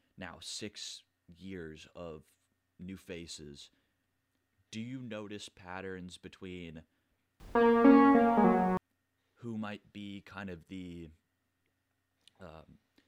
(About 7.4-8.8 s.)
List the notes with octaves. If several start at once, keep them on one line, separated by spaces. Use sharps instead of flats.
A#3
C#4
A#3
G#3
F#3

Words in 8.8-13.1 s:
who might be kind of the um,